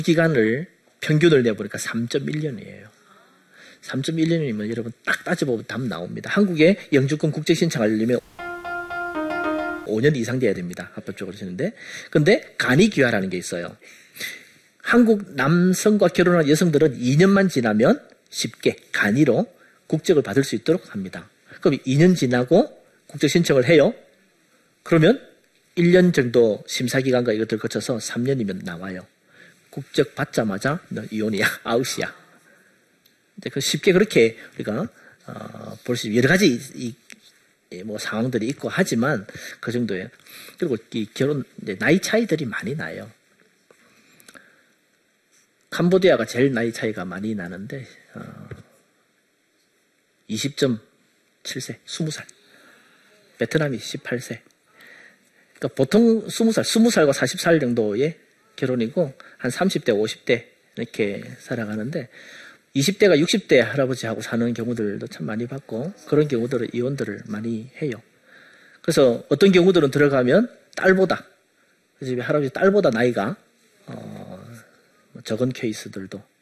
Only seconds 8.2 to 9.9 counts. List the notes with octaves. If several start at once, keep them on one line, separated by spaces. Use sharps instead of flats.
F4
F4
F4
D#4
F4
D#4
F4